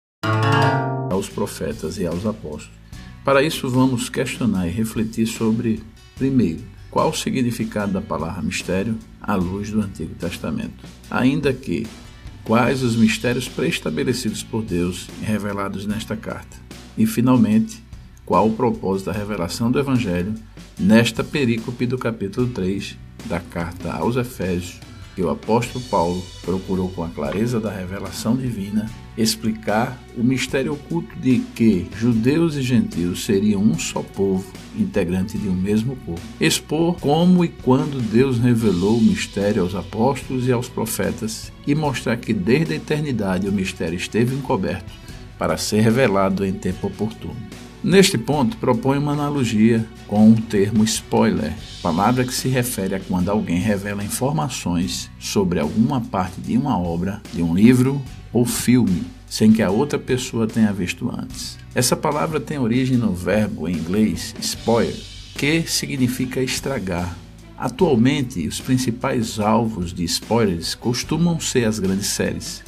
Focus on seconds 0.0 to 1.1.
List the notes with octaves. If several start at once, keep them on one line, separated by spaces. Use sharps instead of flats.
A2
A3
C#3
A#3
C3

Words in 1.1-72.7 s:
aos profetas e aos apóstolos. Para isso, vamos questionar e refletir sobre, primeiro, qual o significado da palavra mistério à luz do Antigo Testamento? Ainda que, quais os mistérios preestabelecidos por Deus e revelados nesta carta? E, finalmente, qual o propósito da revelação do Evangelho nesta perícope do capítulo 3 da carta aos Efésios, que o apóstolo Paulo procurou com a clareza da revelação divina explicar o mistério oculto de que judeus e gentios seriam um só povo, integrante de um mesmo povo. Expor como e quando Deus revelou o mistério aos apóstolos e aos profetas e mostrar que desde a eternidade o mistério esteve encoberto para ser revelado em tempo oportuno. Neste ponto, propõe uma analogia com o termo spoiler, palavra que se refere a quando alguém revela informações sobre alguma parte de uma obra, de um livro ou filme, sem que a outra pessoa tenha visto antes. Essa palavra tem origem no verbo em inglês spoil, que significa estragar. Atualmente, os principais alvos de spoilers costumam ser as grandes séries.